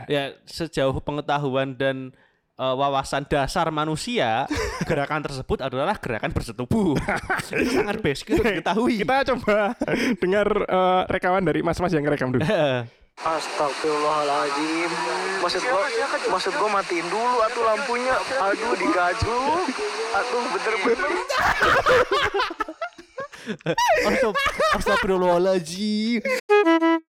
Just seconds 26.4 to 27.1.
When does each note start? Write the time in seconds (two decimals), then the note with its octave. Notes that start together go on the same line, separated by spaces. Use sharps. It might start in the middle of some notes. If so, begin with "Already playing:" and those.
26.49 G#4
26.65 E4
26.80 E4